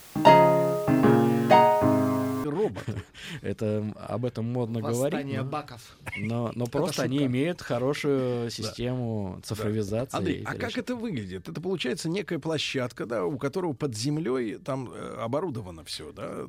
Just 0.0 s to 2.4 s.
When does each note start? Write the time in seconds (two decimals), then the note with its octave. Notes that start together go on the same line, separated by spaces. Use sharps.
0.16 D#3
0.25 C#3 F3 G#4 D#5 A#5
0.87 C3 D#3
1.03 A#2 C#3
1.50 G#4 D#5 F#5 A#5
1.81 G#2 C3